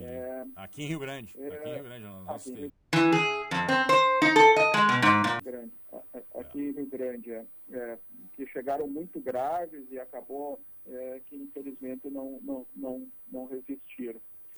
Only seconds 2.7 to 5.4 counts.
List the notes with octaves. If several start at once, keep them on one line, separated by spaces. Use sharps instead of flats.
E3
G#4
F2
C4
C5
D#4
A4
D#5
G#3
B2
G#2
A#2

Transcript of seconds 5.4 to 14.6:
Grande, a- aqui em Rio Grande, é, é, que chegaram muito graves e acabou é, que infelizmente não, não, não, não resistiram.